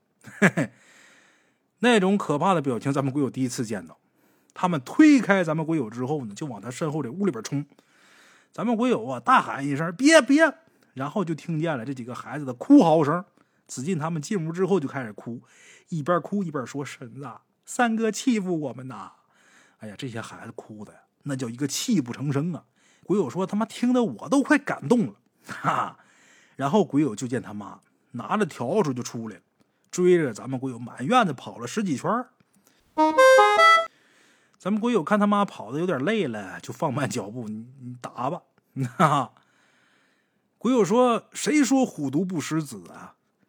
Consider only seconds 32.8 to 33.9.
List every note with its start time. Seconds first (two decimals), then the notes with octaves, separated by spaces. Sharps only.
32.98 D#4
33.18 C5
33.38 G#4
33.58 E5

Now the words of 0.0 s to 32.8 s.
嘿嘿，那种可怕的表情，咱们鬼友第一次见到。他们推开咱们鬼友之后呢，就往他身后的屋里边冲。咱们鬼友啊，大喊一声：“别别！”然后就听见了这几个孩子的哭嚎声。子敬他们进屋之后就开始哭。一边哭一边说：“婶子，三哥欺负我们呐！哎呀，这些孩子哭的呀那叫一个泣不成声啊！鬼友说：“他妈听得我都快感动了。”哈，然后鬼友就见他妈拿着笤帚就出来了，追着咱们鬼友满院子跑了十几圈。